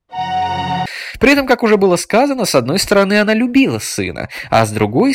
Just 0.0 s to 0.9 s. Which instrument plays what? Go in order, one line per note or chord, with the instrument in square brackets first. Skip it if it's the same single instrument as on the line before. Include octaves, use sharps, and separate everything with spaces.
[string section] F#2 C#3 F3 F#5 A#5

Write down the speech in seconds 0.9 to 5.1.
При этом, как уже было сказано, с одной стороны она любила сына, а с другой